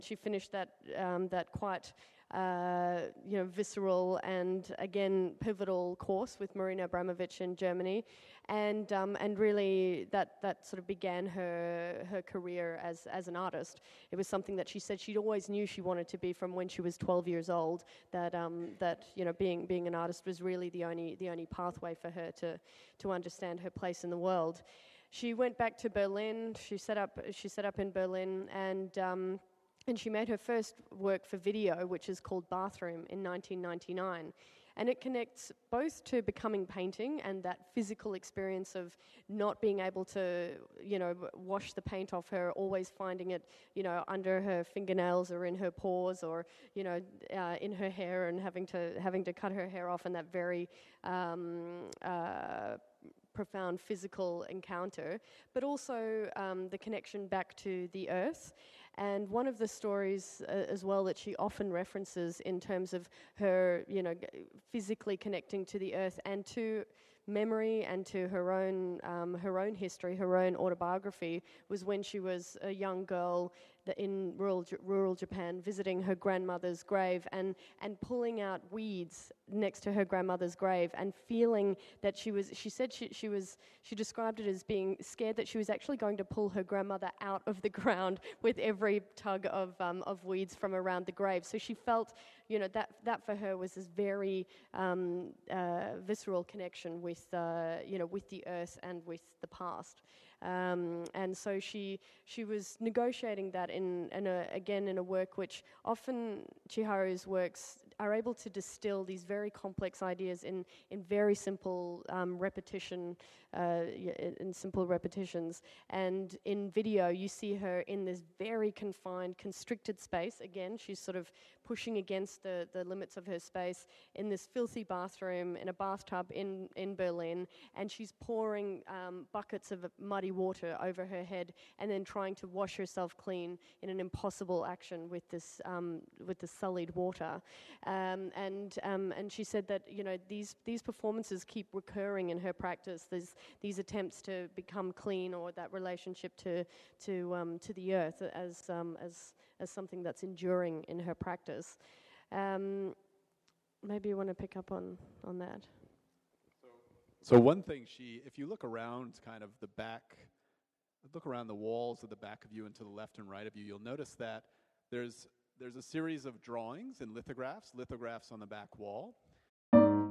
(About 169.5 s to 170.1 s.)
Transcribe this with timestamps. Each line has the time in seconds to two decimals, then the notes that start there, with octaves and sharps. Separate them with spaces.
169.73 G#2 D5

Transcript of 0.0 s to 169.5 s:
She finished that um, that quite uh, you know, visceral and again pivotal course with Marina Abramovic in Germany, and um, and really that that sort of began her her career as as an artist. It was something that she said she'd always knew she wanted to be from when she was 12 years old. That um, that you know being being an artist was really the only the only pathway for her to to understand her place in the world she went back to Berlin. She set up she set up in Berlin and. Um, and she made her first work for video, which is called Bathroom, in 1999. And it connects both to becoming painting and that physical experience of not being able to, you know, wash the paint off her, always finding it, you know, under her fingernails or in her pores or, you know, uh, in her hair and having to having to cut her hair off and that very um, uh, profound physical encounter, but also um, the connection back to the earth. And one of the stories uh, as well that she often references in terms of her, you know, physically connecting to the earth and to memory and to her own um, her own history, her own autobiography, was when she was a young girl in rural rural Japan, visiting her grandmother's grave and and pulling out weeds next to her grandmother's grave and feeling that she was. She said she she was she described it as being scared that she was actually going to pull her grandmother out of the ground with every tug of um, of weeds from around the grave. So she felt, you know, that that for her was this very um, uh, visceral connection with uh, you know with the earth and with the past. Um, and so she she was negotiating that in, in a, again in a work which often Chiharu's works are able to distill these very complex ideas in in very simple um, repetition uh, in simple repetitions. And in video, you see her in this very confined, constricted space. Again, she's sort of pushing against the, the limits of her space in this filthy bathroom in a bathtub in, in Berlin, and she's pouring um, buckets of muddy water over her head and then trying to wash herself clean in an impossible action with this, um, with the sullied water. Um, and, um, and she said that, you know, these, these performances keep recurring in her practice. There's these attempts to become clean or that relationship to, to, um, to the earth as, um, as, as something that's enduring in her practice. Maybe you want to pick up on, on that. So, one thing she, if you look around kind of the back, look around the walls of the back of you and to the left and right of you, you'll notice that there's, there's a series of drawings and lithographs, lithographs on the back wall.